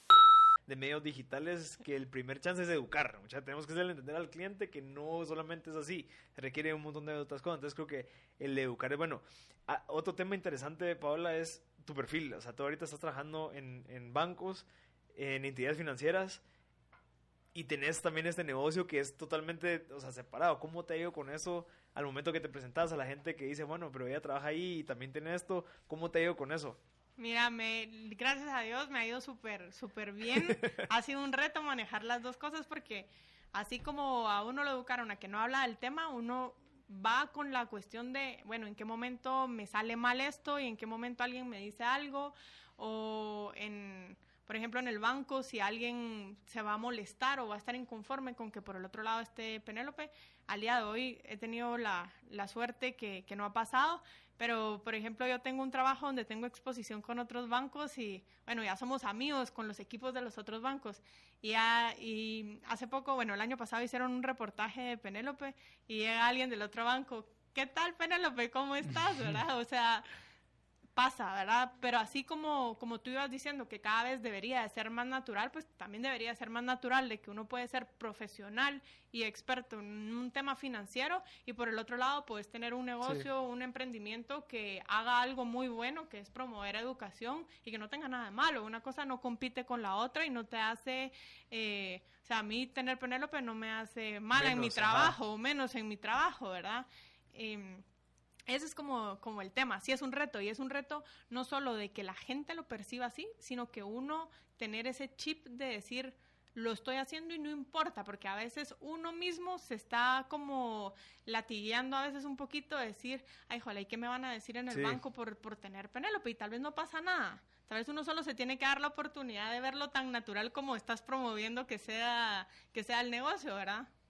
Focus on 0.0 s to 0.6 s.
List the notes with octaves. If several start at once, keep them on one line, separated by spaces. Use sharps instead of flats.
E6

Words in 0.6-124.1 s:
de medios digitales, que el primer chance es educar. Mucha, tenemos que hacerle entender al cliente que no solamente es así, requiere un montón de otras cosas. Entonces creo que el educar es bueno. Otro tema interesante, Paola, es tu perfil. O sea, tú ahorita estás trabajando en, en bancos en entidades financieras y tenés también este negocio que es totalmente, o sea, separado. ¿Cómo te ha ido con eso al momento que te presentas a la gente que dice, bueno, pero ella trabaja ahí y también tiene esto? ¿Cómo te ha ido con eso? Mira, me, gracias a Dios me ha ido súper, súper bien. ha sido un reto manejar las dos cosas porque así como a uno lo educaron a que no habla del tema, uno va con la cuestión de, bueno, en qué momento me sale mal esto y en qué momento alguien me dice algo o en por ejemplo, en el banco, si alguien se va a molestar o va a estar inconforme con que por el otro lado esté Penélope, al día de hoy he tenido la, la suerte que, que, no ha pasado, pero por ejemplo yo tengo un trabajo donde tengo exposición con otros bancos y bueno, ya somos amigos con los equipos de los otros bancos. Y, y hace poco, bueno, el año pasado hicieron un reportaje de Penélope y alguien del otro banco, ¿qué tal Penélope? ¿Cómo estás? ¿Verdad? O sea pasa, ¿verdad? Pero así como, como tú ibas diciendo que cada vez debería de ser más natural, pues también debería ser más natural de que uno puede ser profesional y experto en un tema financiero y por el otro lado puedes tener un negocio, un emprendimiento que haga algo muy bueno, que es promover educación y que no tenga nada de malo. Una cosa no compite con la otra y no te hace, eh, o sea, a mí tener Penélope no me hace mal en mi trabajo, o menos en mi trabajo, ¿verdad? Eh, ese es como, como el tema, sí es un reto y es un reto no solo de que la gente lo perciba así, sino que uno tener ese chip de decir, lo estoy haciendo y no importa, porque a veces uno mismo se está como latigueando a veces un poquito, decir, ay, joder, ¿y qué me van a decir en el banco por, por tener Penélope? Y tal vez no pasa nada. Tal vez uno solo se tiene que dar la oportunidad de verlo tan natural como estás promoviendo que sea, que sea el negocio, ¿verdad?